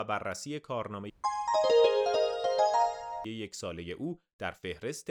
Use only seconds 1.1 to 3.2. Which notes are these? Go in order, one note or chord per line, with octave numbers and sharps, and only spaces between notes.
G#5 C6
A#5
D#5 G#5
C5
A#4 D#5
G#4 C5
F5
A#4 D#5
C5 F5
D#5 G#5
F5 A#5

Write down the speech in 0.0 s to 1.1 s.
بررسی کارنامه